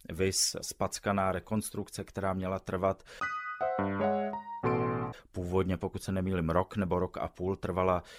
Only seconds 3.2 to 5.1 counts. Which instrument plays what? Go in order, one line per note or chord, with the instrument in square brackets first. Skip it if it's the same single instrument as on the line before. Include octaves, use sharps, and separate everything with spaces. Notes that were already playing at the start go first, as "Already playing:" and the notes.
[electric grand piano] D#6 F#6 B6
C5 E5 F#5
G2
G#3 C#5 E5 F#5
A#5
A1 B2 A4 C6 D7